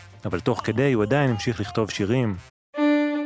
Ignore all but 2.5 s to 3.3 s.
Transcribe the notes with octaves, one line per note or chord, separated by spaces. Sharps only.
D4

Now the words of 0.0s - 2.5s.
אבל תוך כדי הוא עדיין המשיך לכתוב שירים